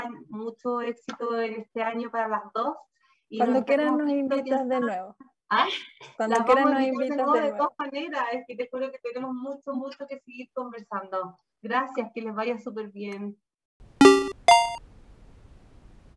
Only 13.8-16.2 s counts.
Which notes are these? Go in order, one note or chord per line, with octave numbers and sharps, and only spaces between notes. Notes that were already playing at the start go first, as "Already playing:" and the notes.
C#4 G4
F5 A#5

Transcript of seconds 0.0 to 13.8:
mucho éxito en este año para las dos. Y Cuando quieran nos invitas de nuevo. Cuando quieran nos invitas de, de todas maneras, es que te juro que tenemos mucho, mucho que seguir conversando. Gracias, que les vaya súper bien.